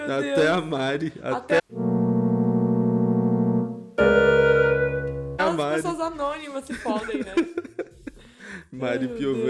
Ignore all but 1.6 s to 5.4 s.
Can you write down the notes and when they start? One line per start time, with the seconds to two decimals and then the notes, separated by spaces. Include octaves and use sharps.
1.72 B2 F#3 A3 A#3
3.98 C#2 G#3 A#4 B4 D5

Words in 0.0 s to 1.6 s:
até Deus. a Mari. Até, Até